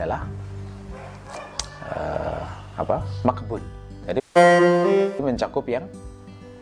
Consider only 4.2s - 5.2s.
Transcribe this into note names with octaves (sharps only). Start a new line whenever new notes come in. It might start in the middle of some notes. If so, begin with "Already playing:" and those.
F3
F3
G3